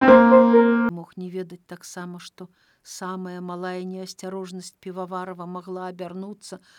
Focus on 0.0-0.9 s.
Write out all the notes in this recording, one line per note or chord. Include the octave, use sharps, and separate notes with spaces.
C4
A#3 C5
C5
A#4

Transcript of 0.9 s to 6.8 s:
мог не ведаць таксама, што самая малая неасцярожнасць піваварова магла абярнуцца